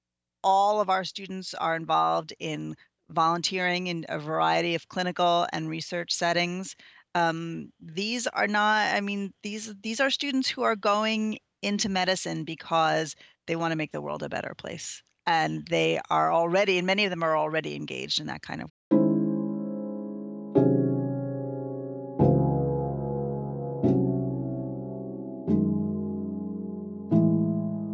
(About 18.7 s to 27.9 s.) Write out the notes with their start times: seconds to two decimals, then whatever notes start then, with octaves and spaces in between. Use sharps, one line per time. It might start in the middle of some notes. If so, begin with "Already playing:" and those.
18.91 D#3 G#3 C#4 E4 C5
20.55 C3 D#3 F#3 C#4 G#4
22.19 C#2 C#3 E3 C4 F#4
23.83 C2 C3 F#3 C#4
25.47 F#2 D#3 G#3
27.11 A2 E3 G#3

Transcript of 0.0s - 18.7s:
all of our students are involved in volunteering in a variety of clinical and research settings. Um, these are not, I mean, these these are students who are going into medicine because they want to make the world a better place. And they are already, and many of them are already engaged in that kind of